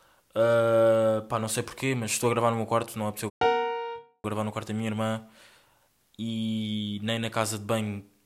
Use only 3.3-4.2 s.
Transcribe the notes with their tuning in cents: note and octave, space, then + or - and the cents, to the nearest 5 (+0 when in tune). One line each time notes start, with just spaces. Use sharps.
A#4 +0 F#5 +0